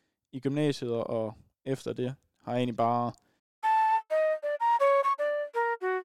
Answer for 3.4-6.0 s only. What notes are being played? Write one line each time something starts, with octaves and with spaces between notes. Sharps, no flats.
A5
D#5
D5
A#5
C#5
C#6
D5
A#4
F#4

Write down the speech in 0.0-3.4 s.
i gymnasiet og efter det har jeg egentlig bare